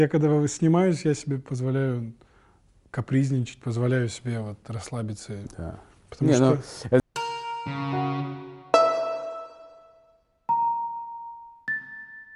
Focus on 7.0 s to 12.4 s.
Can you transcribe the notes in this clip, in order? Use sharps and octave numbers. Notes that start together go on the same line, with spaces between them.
A#4
C#3
F#4
E5
A#5
A6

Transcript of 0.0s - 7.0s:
я когда снимаюсь, я себе позволяю капризничать, позволяю себе вот расслабиться. Да. Потому Не, что ну, это